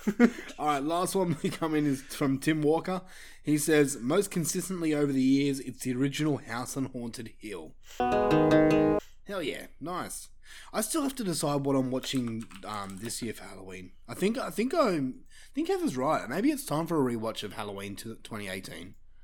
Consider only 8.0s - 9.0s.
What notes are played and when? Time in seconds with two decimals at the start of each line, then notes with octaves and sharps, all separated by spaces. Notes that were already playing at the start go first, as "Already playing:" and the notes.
Already playing: B3 F#4
8.12 G#3
8.31 D#3
8.51 D#3
8.71 G#3